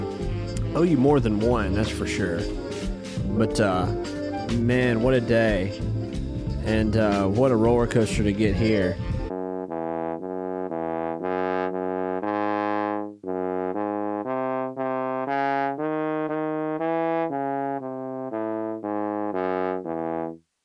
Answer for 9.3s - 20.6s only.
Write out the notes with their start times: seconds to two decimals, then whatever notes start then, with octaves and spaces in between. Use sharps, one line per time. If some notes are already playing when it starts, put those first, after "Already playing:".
Already playing: F#2
9.68 E2
10.20 F#2
10.70 E2
11.21 F#2
11.71 F#2
12.22 G#2
13.24 F#2
13.74 G#2
14.25 C3
14.77 C3
15.27 C#3
15.78 D#3
16.29 D#3
16.79 E3
17.31 C#3
17.81 C3
18.32 A2
18.83 G#2
19.33 F#2
19.85 E2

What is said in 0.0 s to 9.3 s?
Owe you more than one, that's for sure. But, uh, man, what a day. And uh, what a roller coaster to get here.